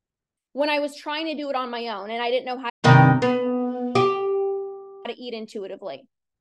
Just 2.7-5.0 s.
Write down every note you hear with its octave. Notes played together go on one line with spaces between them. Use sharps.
G2 C3 D#3
B3
G4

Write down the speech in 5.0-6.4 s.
to eat intuitively.